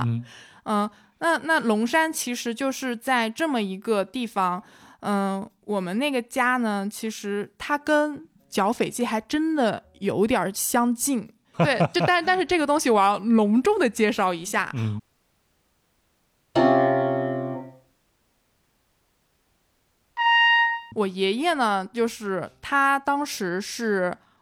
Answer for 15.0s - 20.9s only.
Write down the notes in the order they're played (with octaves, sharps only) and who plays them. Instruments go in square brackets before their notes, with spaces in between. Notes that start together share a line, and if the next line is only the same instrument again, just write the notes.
[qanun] C3 C4 C#4 F4
[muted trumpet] A#5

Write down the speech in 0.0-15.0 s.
嗯嗯，那那龙山其实就是在这么一个地方，嗯，我们那个家呢，其实它跟剿匪记还真的有点儿相近。对，就但但是这个东西我要隆重的介绍一下，嗯。